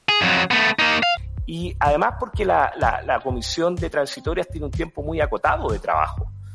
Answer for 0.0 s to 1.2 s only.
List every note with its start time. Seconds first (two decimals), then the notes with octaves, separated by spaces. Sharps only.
0.09 G#4
0.21 F2 F#3
0.51 A3 B3
0.79 A#3 D#4
1.03 F5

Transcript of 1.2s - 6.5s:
y además porque la, comisión de transitorias tiene un tiempo muy acotado de trabajo.